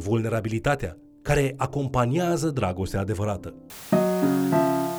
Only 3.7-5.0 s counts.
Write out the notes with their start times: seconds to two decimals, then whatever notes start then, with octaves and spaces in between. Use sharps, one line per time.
3.92 F#3 D#5
4.22 C#3
4.52 F3 E5